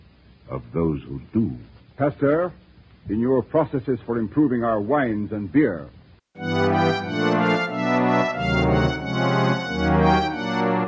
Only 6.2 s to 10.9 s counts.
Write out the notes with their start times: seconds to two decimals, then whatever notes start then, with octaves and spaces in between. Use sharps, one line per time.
6.37 G2 E3 G3 B3 F#5
6.70 G5
7.03 A#2 F3 A3 D4 F#5
7.36 F5
7.68 B2 F#3 B3 D4 E5
8.01 E5
8.34 D2 C3 D#3 F#3 F5
8.67 F#5
8.99 C3 F3 G#3 C#4 F#5
9.65 D#2 D#3 F#3 A#3 C#4
9.98 G5
10.30 A#2 F#3 A#3 D4 F#5